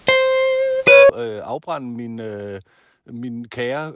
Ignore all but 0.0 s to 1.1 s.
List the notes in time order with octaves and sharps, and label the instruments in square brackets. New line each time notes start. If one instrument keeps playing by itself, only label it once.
[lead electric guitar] C5
[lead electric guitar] B4 [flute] C#5